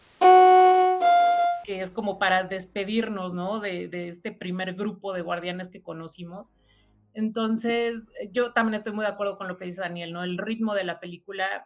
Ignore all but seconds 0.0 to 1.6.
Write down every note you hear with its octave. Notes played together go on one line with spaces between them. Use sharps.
F#4
F5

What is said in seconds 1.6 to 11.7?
es como para despedirnos, ¿no? De, de, este primer grupo de guardianes que conocimos. Entonces, yo también estoy muy de acuerdo con lo que dice Daniel, ¿no? El ritmo de la película